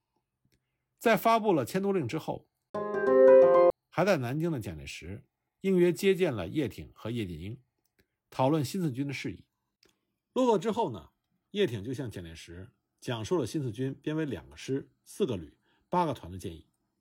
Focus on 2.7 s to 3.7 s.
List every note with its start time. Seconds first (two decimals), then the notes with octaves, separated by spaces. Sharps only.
2.74 G#3
2.94 G4
3.07 C4
3.27 B4
3.42 F3
3.54 C6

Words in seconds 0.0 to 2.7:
在发布了迁都令之后，